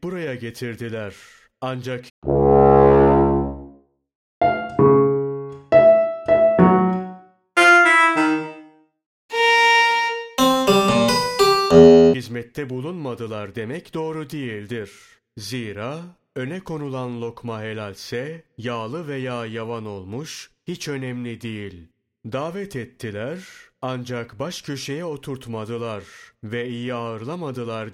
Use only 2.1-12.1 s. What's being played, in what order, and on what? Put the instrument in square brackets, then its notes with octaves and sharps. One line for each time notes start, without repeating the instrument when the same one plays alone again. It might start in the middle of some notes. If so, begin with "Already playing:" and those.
[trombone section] C#2
[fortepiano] F5
C#3
E5
E5
F#3
[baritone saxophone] F4
E4
D#3
[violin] A#4
[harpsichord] C4
G3
A#2
B4
G4
E2